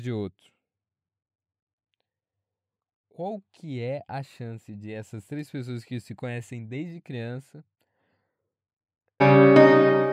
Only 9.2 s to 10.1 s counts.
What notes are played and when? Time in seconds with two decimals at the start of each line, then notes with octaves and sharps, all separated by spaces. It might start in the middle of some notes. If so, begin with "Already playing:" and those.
Already playing: C#3 G3 C#4
9.56 D#4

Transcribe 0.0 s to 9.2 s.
de outro. Qual que é a chance de essas três pessoas que se conhecem desde criança